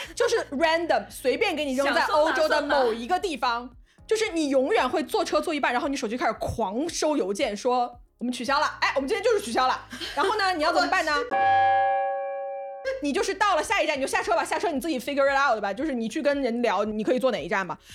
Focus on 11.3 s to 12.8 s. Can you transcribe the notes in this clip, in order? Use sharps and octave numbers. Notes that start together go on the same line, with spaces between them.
C#5 G5